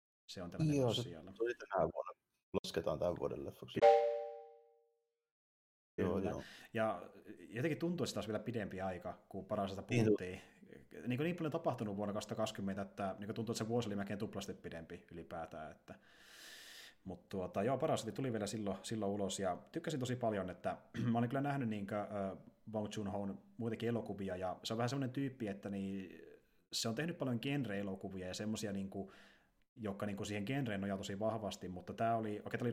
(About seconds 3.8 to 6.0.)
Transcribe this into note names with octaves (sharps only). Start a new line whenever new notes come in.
A#4 D5 G5